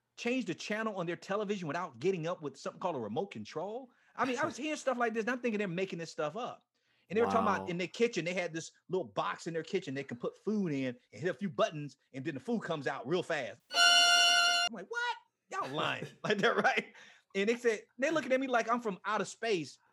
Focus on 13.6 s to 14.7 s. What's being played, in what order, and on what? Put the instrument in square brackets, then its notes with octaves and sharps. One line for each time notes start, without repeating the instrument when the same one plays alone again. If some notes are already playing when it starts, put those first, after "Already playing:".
[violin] F5 F6 [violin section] F#6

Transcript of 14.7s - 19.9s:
I'm like, what? Y'all lying like that, right? And they said they're looking at me like I'm from outer space.